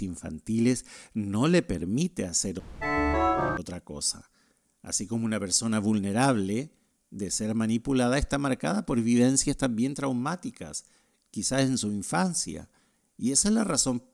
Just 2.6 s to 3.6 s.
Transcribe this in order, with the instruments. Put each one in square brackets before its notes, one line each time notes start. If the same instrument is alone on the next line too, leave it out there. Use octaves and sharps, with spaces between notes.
[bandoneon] D3 E5 A5 [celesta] B6 C#7
[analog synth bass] D2
[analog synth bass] E4 [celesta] F#4 F#5 E6 [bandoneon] C#5
[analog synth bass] D2 [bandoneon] A#2 F3 D#4 [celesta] D6 D#6 G6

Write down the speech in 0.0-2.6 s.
infantiles no le permite hacer